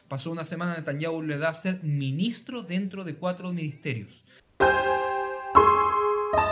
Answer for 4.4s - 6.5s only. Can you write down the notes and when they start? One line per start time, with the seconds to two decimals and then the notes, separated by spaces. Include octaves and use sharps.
4.60 G4 C5 G#5 G6
5.55 G#4 C6 C#6 E6
6.33 D#5 A5